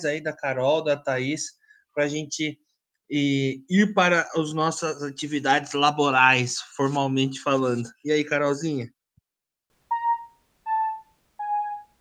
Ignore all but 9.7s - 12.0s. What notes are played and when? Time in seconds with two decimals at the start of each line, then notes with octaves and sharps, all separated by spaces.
9.91 A#5
10.66 A5
11.39 G#5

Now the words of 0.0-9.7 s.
aí da Carol, da Thaís, para a gente ir para as nossas atividades laborais, formalmente falando. E aí, Carolzinha?